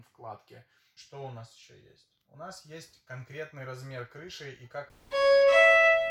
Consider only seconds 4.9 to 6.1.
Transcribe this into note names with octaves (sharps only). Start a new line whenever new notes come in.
C#5
E5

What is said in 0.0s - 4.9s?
в кладке. Что у нас еще есть? У нас есть конкретный размер крыши и как